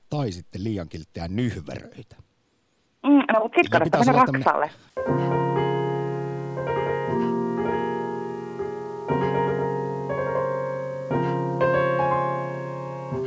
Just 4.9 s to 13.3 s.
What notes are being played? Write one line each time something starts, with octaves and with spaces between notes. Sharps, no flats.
C5
C#3 F3 G#3 C4 A#4
A#4
G#4
C5
A#4
G#4
A#4
C3 F3 A#3
G#4
A#4
G#4
G#4
C#3 F#3 C4 A#4
G#4
A#4
A#4
A#4
C#5
C5
A#4
C5
C#3 F3 C4 A#4
C5
C#5
G#5
C6
C3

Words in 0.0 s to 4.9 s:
tai sitten liian kilttejä nyhveröitä. Mm, no, mutta sitten mennä raksalle.